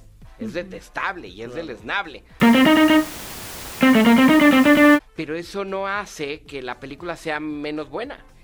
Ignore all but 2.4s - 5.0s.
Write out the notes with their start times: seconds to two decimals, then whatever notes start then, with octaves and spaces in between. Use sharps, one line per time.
2.43 A#3
2.55 C4
2.66 D#4
2.77 D#4
2.90 D#4
3.83 C4
3.95 A3
4.06 A#3
4.18 C4
4.29 D#4
4.41 D4
4.53 C4
4.65 D4
4.77 D4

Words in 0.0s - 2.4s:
Es detestable y es deleznable.